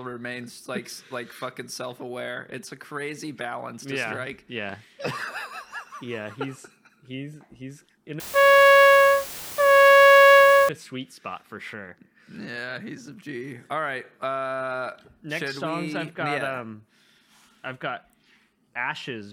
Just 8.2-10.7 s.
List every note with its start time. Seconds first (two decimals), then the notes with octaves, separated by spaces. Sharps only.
8.36 C#5
9.60 C#5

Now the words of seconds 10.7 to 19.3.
a sweet spot for sure. Yeah, he's a G. All right. Uh, Next songs we- I've got yeah. um, I've got Ashes